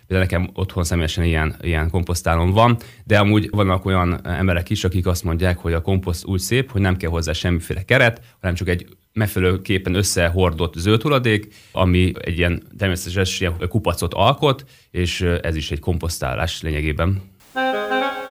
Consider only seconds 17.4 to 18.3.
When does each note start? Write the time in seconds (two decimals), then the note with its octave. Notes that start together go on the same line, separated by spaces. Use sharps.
17.56 C4
17.73 G#3
17.90 C4
18.01 C#4